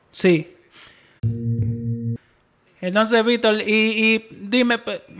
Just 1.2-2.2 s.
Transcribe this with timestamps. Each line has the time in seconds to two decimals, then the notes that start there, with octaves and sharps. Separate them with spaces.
1.23 A#2
1.62 A#2